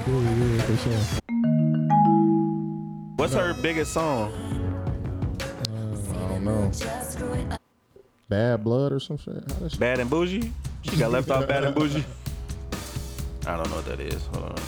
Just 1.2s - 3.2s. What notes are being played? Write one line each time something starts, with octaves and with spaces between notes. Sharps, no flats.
A#3
D#3
D#4
D#3
G#3 G#5
E4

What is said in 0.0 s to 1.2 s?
Yeah, yeah, for sure.